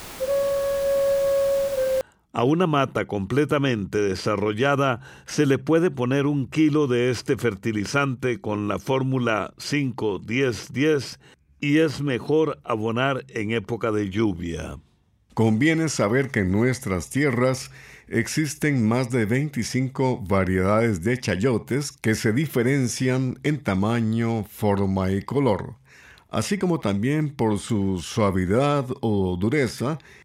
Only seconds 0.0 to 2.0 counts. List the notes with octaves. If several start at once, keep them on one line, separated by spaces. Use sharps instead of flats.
C5
C#5
C#5
C5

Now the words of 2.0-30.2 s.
a una mata completamente desarrollada se le puede poner un kilo de este fertilizante con la fórmula 5-10-10 y es mejor abonar en época de lluvia. Conviene saber que en nuestras tierras existen más de 25 variedades de chayotes que se diferencian en tamaño, forma y color, así como también por su suavidad o dureza